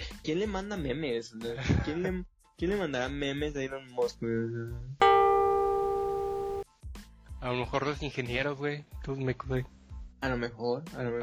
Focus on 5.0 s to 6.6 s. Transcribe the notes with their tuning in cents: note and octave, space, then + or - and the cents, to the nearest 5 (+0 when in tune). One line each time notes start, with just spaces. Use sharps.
G4 +20 A#4 -20